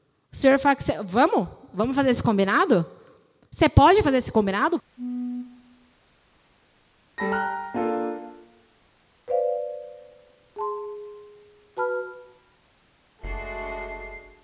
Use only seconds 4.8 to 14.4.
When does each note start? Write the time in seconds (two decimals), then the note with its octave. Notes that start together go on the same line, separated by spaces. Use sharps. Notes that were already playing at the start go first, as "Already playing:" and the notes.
4.98 B3
7.18 G3 A4 B5 A#6
7.32 G5 A#5 F6 F#6
7.74 A#3 D4 F4 A4
9.28 B4 C5 D5 F5
10.56 G#4 A5 C6
11.77 F#4 B4 A5 B5 F6
13.24 F#1 G#3 A3 D4 F#4 C7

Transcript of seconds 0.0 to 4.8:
o senhor fala que você, vamos? Vamos fazer esse combinado? Você pode fazer esse combinado?